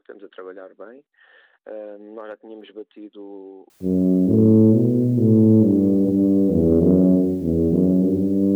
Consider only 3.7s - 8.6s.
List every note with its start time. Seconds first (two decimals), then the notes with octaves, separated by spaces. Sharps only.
3.83 F#2
4.28 A2
4.73 B2
5.18 A2
5.62 G2
6.07 G2
6.52 E2
6.83 F#2
7.42 E2
7.72 F#2
8.02 G2